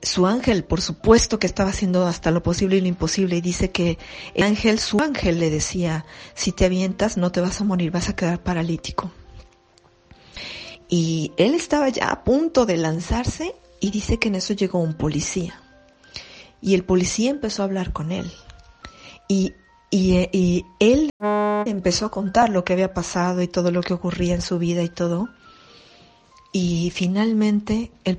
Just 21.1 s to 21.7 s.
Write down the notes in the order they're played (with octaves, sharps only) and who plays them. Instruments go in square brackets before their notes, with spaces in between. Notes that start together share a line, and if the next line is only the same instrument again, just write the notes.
[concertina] G#3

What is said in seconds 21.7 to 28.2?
empezó a contar lo que había pasado y todo lo que ocurría en su vida y todo. Y finalmente el